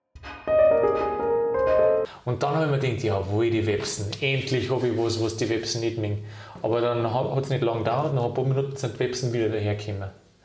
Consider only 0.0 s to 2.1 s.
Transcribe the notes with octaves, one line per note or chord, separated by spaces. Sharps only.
D#5
D5
A#4
G#4
G#4
A#4
C5
D#5
A4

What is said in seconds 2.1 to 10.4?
Und dann habe ich mir gedacht, jawohl, die Websen. Endlich habe ich was, was die Websen nicht mögen. Aber dann hat es nicht lange gedauert, nach ein paar Minuten sind die Websen wieder dahergekommen.